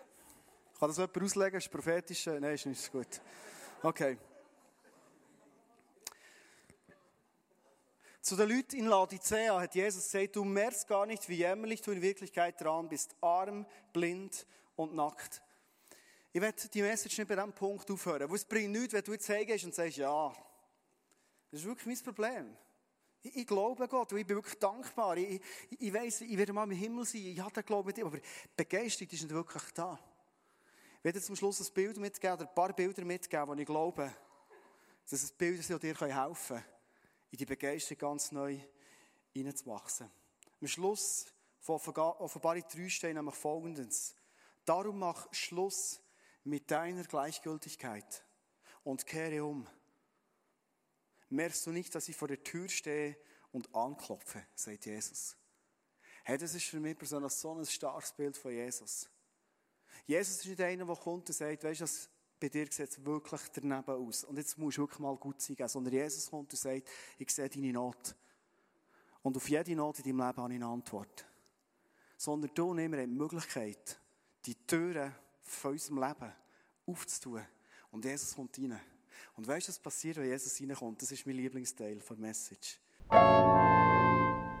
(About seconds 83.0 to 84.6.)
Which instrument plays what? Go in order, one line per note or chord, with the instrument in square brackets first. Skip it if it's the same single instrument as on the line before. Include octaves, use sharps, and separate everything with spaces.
[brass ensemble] A#1 F#2 [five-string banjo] A3 E5 F5 [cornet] C#5 [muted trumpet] A5
[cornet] C5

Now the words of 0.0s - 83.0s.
Kann das jemand auslegen? Ist prophetisch? Nein, ist nicht gut. Okay. Zu den Leuten in Laodicea hat Jesus gesagt, du merkst gar nicht, wie jämmerlich du in Wirklichkeit dran bist. Arm, blind und nackt. Ich werde die Message nicht bei diesem Punkt aufhören. Weil es bringt nichts, wenn du jetzt hergehst und sagst, ja, das ist wirklich mein Problem. Ich, glaube Gott und ich bin wirklich dankbar. Ich, ich, ich weiss, ich werde mal im Himmel sein. Ich habe den Glauben mit ihm. Aber Begeisterung ist nicht wirklich da. Ich werde zum Schluss ein Bild mitgeben oder ein paar Bilder mitgeben, wo ich glaube, dass es Bilder sind, die dir helfen können in die Begeisterung ganz neu hineinzuwachsen. Am Schluss von Offenbarung 3 steht nämlich folgendes. Darum mach Schluss mit deiner Gleichgültigkeit und kehre um. Merkst du nicht, dass ich vor der Tür stehe und anklopfe, sagt Jesus. Hey, das ist für mich persönlich so ein starkes Bild von Jesus. Jesus ist nicht einer, der kommt und sagt, weißt du, bei dir sieht es wirklich daneben aus. Und jetzt musst du wirklich mal gut sein. Sondern Jesus kommt und sagt, ich sehe deine Not. Und auf jede Not in deinem Leben habe ich eine Antwort. Sondern du und wir die Möglichkeit, die Türen von unserem Leben aufzutun. Und Jesus kommt rein. Und weißt du, was passiert, wenn Jesus reinkommt? Das ist mein Lieblingsteil der Message.